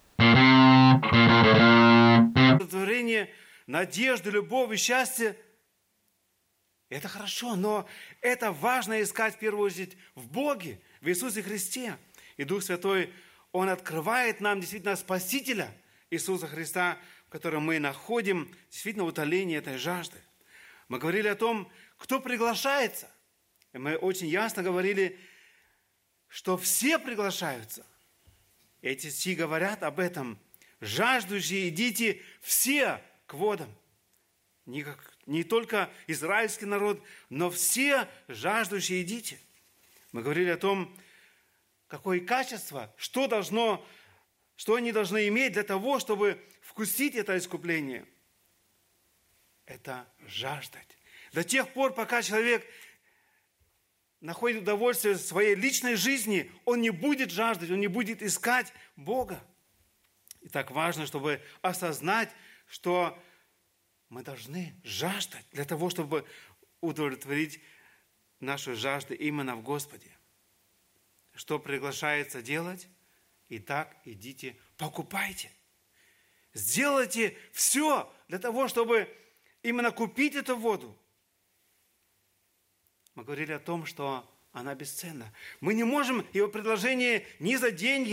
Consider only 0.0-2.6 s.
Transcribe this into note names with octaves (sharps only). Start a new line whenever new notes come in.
A#2
C3
A#2
A#2
A2
A2
A#2
C3